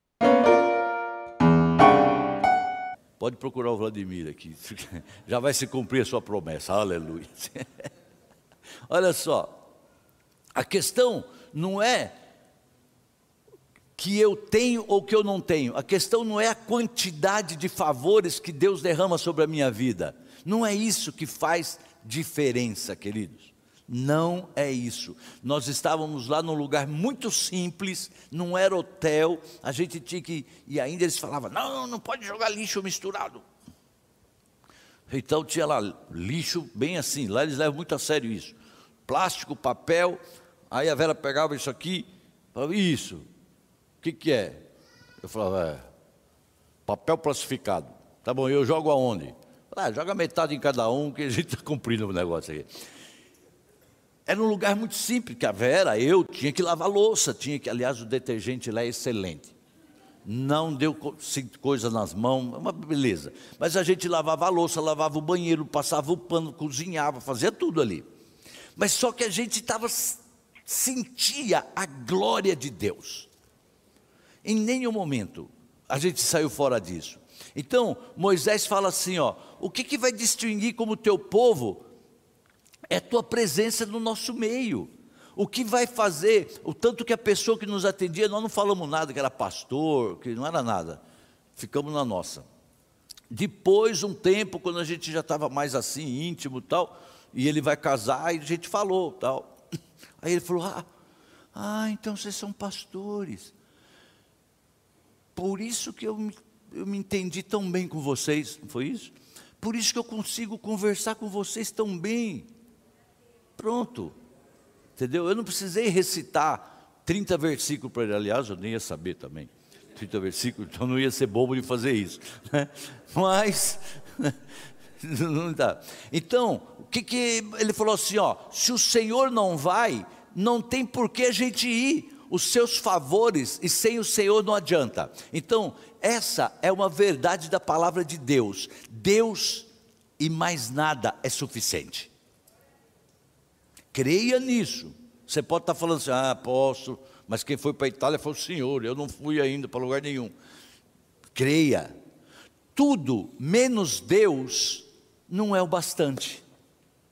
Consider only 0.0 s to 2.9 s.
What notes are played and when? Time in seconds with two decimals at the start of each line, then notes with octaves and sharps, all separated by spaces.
0.21 A#3 B3 C#4
0.44 F4 A#4 D5
1.40 E2
1.79 C2 C#3 D4 F#5 G5 C#6
2.44 F#5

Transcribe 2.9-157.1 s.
pode procurar o Vladimir aqui, já vai se cumprir a sua promessa, aleluia. Olha só, a questão não é que eu tenho ou que eu não tenho. A questão não é a quantidade de favores que Deus derrama sobre a minha vida. Não é isso que faz diferença, queridos. Não é isso. Nós estávamos lá num lugar muito simples, não era hotel, a gente tinha que. E ainda eles falavam: não, não pode jogar lixo misturado. Então tinha lá lixo bem assim, lá eles levam muito a sério isso. Plástico, papel, Aí a Vera pegava isso aqui, falava, isso, o que, que é? Eu falava, é, papel plastificado. Tá bom, eu jogo aonde? Ah, joga metade em cada um, que a gente está cumprindo o negócio aqui. Era um lugar muito simples, que a Vera, eu, tinha que lavar louça, tinha que, aliás, o detergente lá é excelente. Não deu coisa nas mãos, é uma beleza. Mas a gente lavava a louça, lavava o banheiro, passava o pano, cozinhava, fazia tudo ali. Mas só que a gente estava sentia a glória de Deus. Em nenhum momento a gente saiu fora disso. Então, Moisés fala assim: ó, o que, que vai distinguir como teu povo é tua presença no nosso meio. O que vai fazer, o tanto que a pessoa que nos atendia, nós não falamos nada, que era pastor, que não era nada, ficamos na nossa. Depois, um tempo, quando a gente já estava mais assim, íntimo tal, e ele vai casar, e a gente falou tal. Aí ele falou: Ah, ah então vocês são pastores. Por isso que eu me, eu me entendi tão bem com vocês, não foi isso? Por isso que eu consigo conversar com vocês tão bem. Pronto. Entendeu? Eu não precisei recitar 30 versículos para ele, aliás, eu nem ia saber também. 30 versículos, então não ia ser bobo de fazer isso. Né? Mas. Então, o que, que ele falou assim: ó, se o Senhor não vai, não tem por que a gente ir. Os seus favores e sem o Senhor não adianta. Então, essa é uma verdade da palavra de Deus. Deus e mais nada é suficiente. Creia nisso. Você pode estar falando assim, ah, apóstolo, mas quem foi para a Itália foi o Senhor, eu não fui ainda para lugar nenhum. Creia, tudo menos Deus não é o bastante.